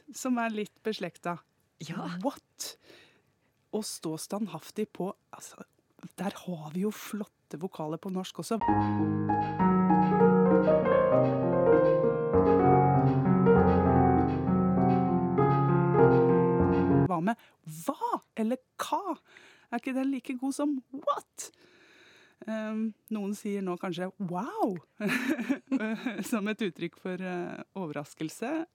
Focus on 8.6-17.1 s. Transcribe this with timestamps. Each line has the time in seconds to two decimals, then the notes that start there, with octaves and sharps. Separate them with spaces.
8.61 A#5
8.68 G#2 G#5
8.99 D#3
9.29 D#3 G#5
9.59 F#3 A#5
9.90 D#3 G#5
10.11 G#4
10.20 F#3 A#4
10.46 C5
10.51 D#3 A#4
10.67 D#5
10.71 C#5
10.82 A#3 C5
10.92 C#5
11.11 C3 D#5
11.32 C#5
11.42 F3
11.53 C5
11.66 A#4
11.72 D#3 C5
12.03 A#3
12.33 F#2 A#4
12.47 G#4
12.59 C#3 F#4
12.72 G#4
12.94 C3
13.25 F#3
13.46 A#4
13.55 F2 G#4
13.76 G#4
13.86 C3
13.96 F#4
14.16 D#3
14.47 F#3
14.77 C3 F#4
15.08 F3
15.38 C#3 G#4
15.68 F3
15.94 G#4
15.98 C3 A#4
16.29 F3
16.60 F#2
16.90 C#3